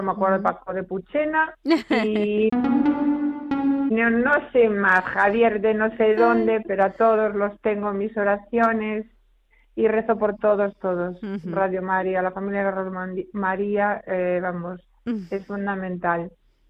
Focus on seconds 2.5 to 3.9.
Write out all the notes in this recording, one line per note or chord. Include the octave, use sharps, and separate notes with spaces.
B3
C#4
D4
D4
C#4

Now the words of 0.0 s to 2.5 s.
me acuerdo de Paco de Puchena y